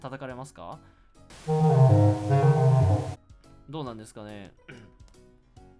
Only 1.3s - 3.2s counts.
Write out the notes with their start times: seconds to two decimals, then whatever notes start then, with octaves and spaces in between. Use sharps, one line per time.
1.48 D#3
1.62 D#3
1.70 C#3
1.75 C3
1.89 G#2
2.29 C#3
2.43 D#3
2.57 C3
2.70 C3
2.81 F#2
2.90 G#2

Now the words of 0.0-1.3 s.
叩かれますか？